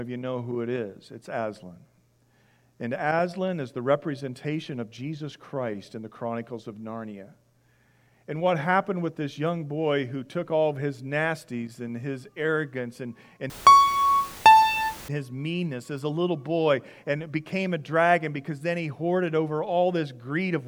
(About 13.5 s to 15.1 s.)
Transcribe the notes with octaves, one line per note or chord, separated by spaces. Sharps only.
C#6
A5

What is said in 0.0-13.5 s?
of you know who it is. It's Aslan. And Aslan is the representation of Jesus Christ in the Chronicles of Narnia and what happened with this young boy who took all of his nasties and his arrogance and, and